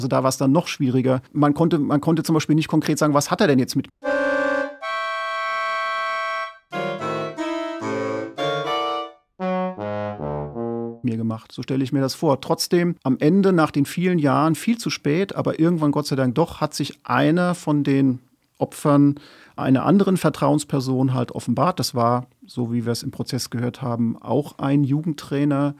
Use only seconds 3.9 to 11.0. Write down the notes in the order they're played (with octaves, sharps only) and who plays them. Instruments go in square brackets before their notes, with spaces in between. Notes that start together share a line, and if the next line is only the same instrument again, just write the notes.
[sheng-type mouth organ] C#4 D4 C5 D5
E5 G5 C#6
[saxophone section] D#3 F#3 G3 F4 C5 C#5
A2 D#3 C4 F#4 E5
D#4 E4
A2 C3 C#4
D3 D#3 D#4 A#4 C#5 F5
E4 A4 A#4 D5 E5 F#5
[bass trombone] F#3
G#2
D2
A#2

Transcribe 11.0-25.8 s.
mir gemacht? So stelle ich mir das vor. Trotzdem am Ende, nach den vielen Jahren, viel zu spät, aber irgendwann Gott sei sei Dank doch hat sich einer von den Opfern einer anderen Vertrauensperson halt offenbart. Das war, so wie wir es im Prozess gehört haben, auch ein Jugendtrainer.